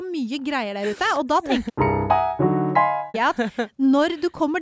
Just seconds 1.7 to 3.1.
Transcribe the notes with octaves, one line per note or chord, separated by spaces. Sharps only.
C2 G2 G#4 A#5 C#7
E5 F#5 G#5 A#5 D#6
D3 F#3 D#4 F#4
D#5 F5 G#5 B5 C6 B6